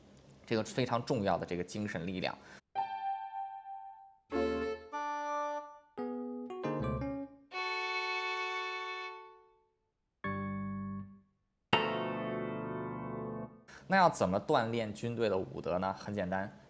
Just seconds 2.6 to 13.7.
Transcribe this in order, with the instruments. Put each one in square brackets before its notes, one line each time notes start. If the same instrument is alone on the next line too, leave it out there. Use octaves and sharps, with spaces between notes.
[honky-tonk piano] G5 A5
[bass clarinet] D#2 [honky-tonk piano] C#4 F4 [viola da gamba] A4
[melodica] D4 D5 D6
[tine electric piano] B3 G#4
F#4
D3 A#3 D#4 G#4 C5
C#2 B2 A3 C5 D6
C#4
[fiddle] F#4 A4
[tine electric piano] G1 G2 G3 C#6 G#6 A6
[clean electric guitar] D2 B2 F3 A3 A4 A#5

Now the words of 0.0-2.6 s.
这个非常重要的这个精神力量。